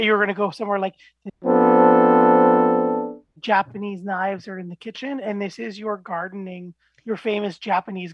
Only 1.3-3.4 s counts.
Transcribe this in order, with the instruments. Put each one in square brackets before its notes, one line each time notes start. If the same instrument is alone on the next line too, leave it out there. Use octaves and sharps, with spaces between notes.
[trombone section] F3 B3 C4 D4 A4